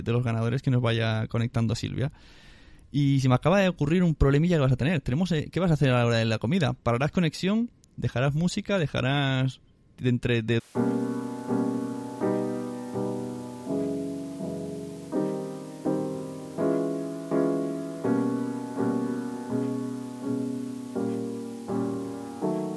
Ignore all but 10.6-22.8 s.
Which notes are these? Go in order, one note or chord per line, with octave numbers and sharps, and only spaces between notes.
B2 G3 A#3 C#4
B2 G3 A#3 C#4
B2 G3 B3 D#4
B2 G3 B3 D#4
F#2 C#3 E3 G#3
F#2 C#3 E3 G#3
D#3 G3 C4 D#4
D#3 G3 C4 D#4
E3 G#3 C#4 F4
E3 G#3 C#4 F4
B2 G3 A#3 C#4
B2 G3 A#3 C#4
B2 G#3 C#4
B2 G#3 C#4
A#2 G3 A#3 C#4
A#2 G3 A#3 C#4
D#3 F#3 A3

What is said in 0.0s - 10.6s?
de los ganadores que nos vaya conectando Silvia. Y se me acaba de ocurrir un problemilla que vas a tener. Tenemos, eh, ¿Qué vas a hacer a la hora de la comida? ¿Pararás conexión? ¿Dejarás música? ¿Dejarás de entre de